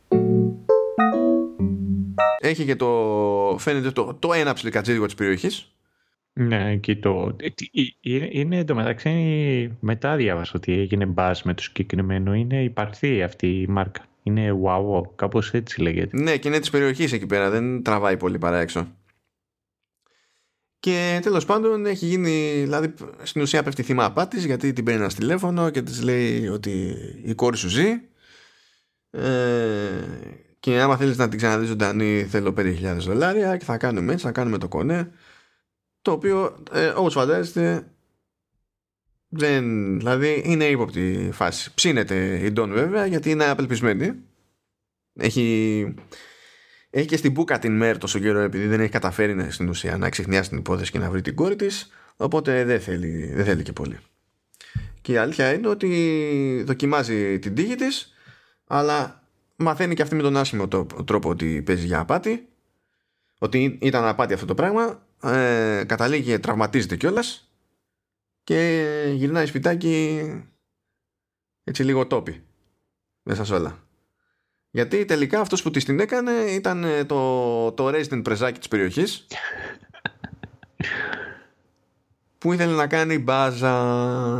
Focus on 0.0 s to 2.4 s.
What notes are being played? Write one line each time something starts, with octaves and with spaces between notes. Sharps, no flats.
A#2 F#3 A3 F#4
A4 C5
A3 F5 F#5 D#6 A#6
B3 E4 C#5
F#2 G3
D#5 F#5 A#5 D6 E6 A#6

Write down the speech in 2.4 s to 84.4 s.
Έχει και το. Φαίνεται το, το ένα ψιλικατζίδικο της περιοχής. Ναι, και το. Ε, είναι εντωμεταξύ μετά διάβασα ότι έγινε μπας με το συγκεκριμένο. Είναι υπαρθή αυτή η μάρκα. Είναι wow, κάπως έτσι λέγεται. Ναι, και είναι της περιοχής εκεί πέρα. Δεν τραβάει πολύ παρά έξω. Και τέλος πάντων έχει γίνει, δηλαδή στην ουσία πέφτει θύμα απάτης γιατί την παίρνει ένας τηλέφωνο και της λέει ότι η κόρη σου ζει. Ε, και άμα θέλεις να την ξαναδείς ζωντανή, θέλω 5.000 δολάρια και θα κάνουμε έτσι, θα κάνουμε το κονέ. Το οποίο, ε, όπως φαντάζεστε, δεν, δηλαδή είναι ύποπτη φάση. Ψήνεται η Ντόν βέβαια γιατί είναι απελπισμένη. Έχει, έχει και στην μπουκα την ΜΕΡ τόσο καιρό επειδή δεν έχει καταφέρει στην ουσία να ξεχνιάσει την υπόθεση και να βρει την κόρη της. Οπότε δεν θέλει, δεν θέλει και πολύ. Και η αλήθεια είναι ότι δοκιμάζει την τύχη της, αλλά μαθαίνει και αυτή με τον άσχημο τρόπο ότι παίζει για απάτη. Ότι ήταν απάτη αυτό το πράγμα ε, καταλήγει και τραυματίζεται κιόλας και γυρνάει σπιτάκι έτσι λίγο τόπι μέσα σε όλα. Γιατί τελικά αυτός που της την έκανε ήταν ε, το, το resident πρεζάκι της περιοχής που ήθελε να κάνει μπάζα